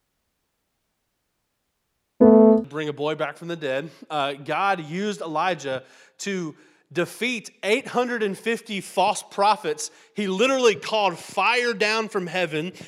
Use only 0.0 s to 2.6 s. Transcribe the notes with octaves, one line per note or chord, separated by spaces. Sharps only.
A3 B3